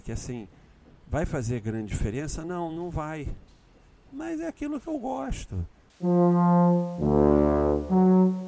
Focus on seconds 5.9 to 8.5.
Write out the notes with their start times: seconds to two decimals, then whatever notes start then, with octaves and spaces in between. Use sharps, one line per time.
6.03 F3
7.00 D2
7.90 F#3